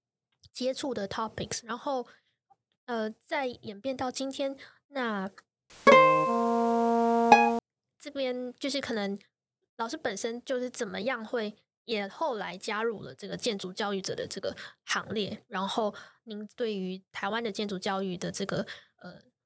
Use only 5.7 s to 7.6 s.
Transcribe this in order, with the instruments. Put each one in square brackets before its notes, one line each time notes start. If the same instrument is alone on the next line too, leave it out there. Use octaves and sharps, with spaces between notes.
[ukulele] C#5
[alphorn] D#3 [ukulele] C5
[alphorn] A#3
[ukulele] G#5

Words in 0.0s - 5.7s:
接触的 topics，然后 呃，再演变到今天，那